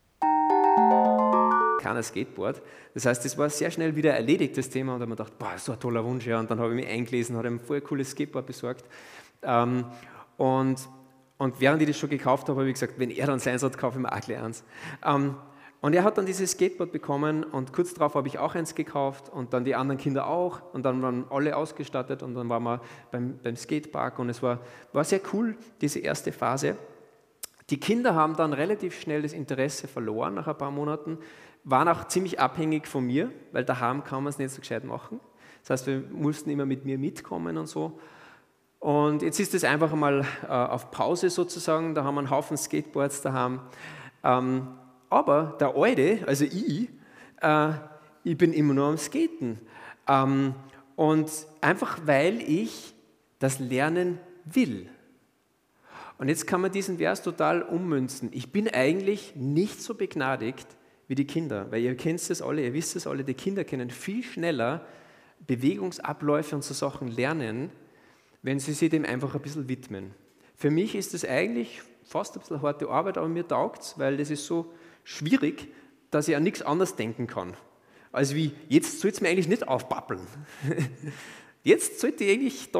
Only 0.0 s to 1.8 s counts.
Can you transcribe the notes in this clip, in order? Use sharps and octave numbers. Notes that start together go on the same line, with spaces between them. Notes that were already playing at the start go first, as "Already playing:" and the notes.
D#4 G5 A#5
G4 F#5 A5
G5 A#5
A3 F#5 A5
C5 D#5
A3 C5 D#5
A5 C6
F#4 A#5 D6
D6 F#6
A4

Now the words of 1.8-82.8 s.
keiner Skateboard. Das heißt, es war sehr schnell wieder erledigt, das Thema. Und da habe ich gedacht, boah, so ein toller Wunsch. Ja. Und dann habe ich mich eingelesen, habe ein voll cooles Skateboard besorgt. Ähm, und und während ich das schon gekauft habe, habe ich gesagt, wenn er dann seins hat, kaufe ich mir auch gleich eins. Und er hat dann dieses Skateboard bekommen und kurz darauf habe ich auch eins gekauft und dann die anderen Kinder auch und dann waren alle ausgestattet und dann waren wir beim, beim Skatepark und es war, war sehr cool, diese erste Phase. Die Kinder haben dann relativ schnell das Interesse verloren nach ein paar Monaten, waren auch ziemlich abhängig von mir, weil daheim kann man es nicht so gescheit machen. Das heißt, wir mussten immer mit mir mitkommen und so. Und jetzt ist es einfach mal äh, auf Pause sozusagen, da haben wir einen Haufen Skateboards daheim. Ähm, aber der Alte, also ich, äh, ich bin immer nur am Skaten. Ähm, und einfach weil ich das lernen will. Und jetzt kann man diesen Vers total ummünzen. Ich bin eigentlich nicht so begnadigt wie die Kinder, weil ihr kennt es alle, ihr wisst es alle, die Kinder können viel schneller Bewegungsabläufe und so Sachen lernen, wenn Sie sich dem einfach ein bisschen widmen. Für mich ist das eigentlich fast ein bisschen harte Arbeit, aber mir taugt es, weil das ist so schwierig, dass ich an nichts anderes denken kann. Also wie, jetzt soll es mir eigentlich nicht aufpappeln. Jetzt sollte ich eigentlich da